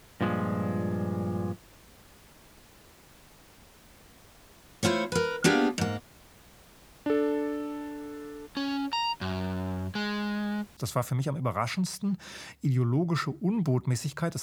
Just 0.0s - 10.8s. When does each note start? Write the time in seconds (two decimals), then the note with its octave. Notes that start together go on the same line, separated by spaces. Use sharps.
0.21 G2 A#2 F3 G#3
4.83 A3 E4 F4 C5 C#5
5.12 A#4 B4
5.44 A#3 B3 D4 F4 G4 G#4
5.78 G#2 A#3
7.06 D4 A4
8.57 C#4
8.93 A#5
9.21 F#2
9.95 G#3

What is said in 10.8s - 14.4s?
das war für mich am überraschendsten, ideologische Unbotmäßigkeit, das